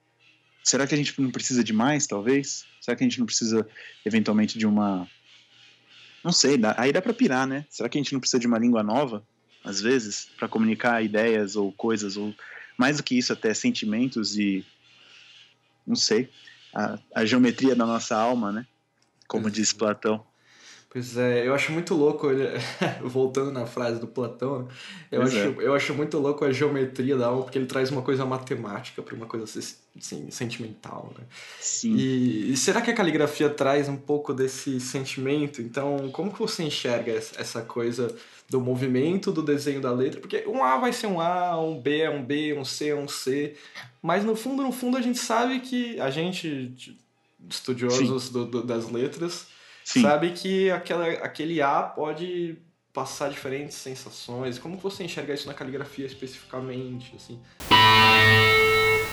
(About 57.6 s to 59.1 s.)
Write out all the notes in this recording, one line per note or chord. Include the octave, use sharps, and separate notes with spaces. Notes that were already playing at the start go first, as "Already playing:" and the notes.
A4 B5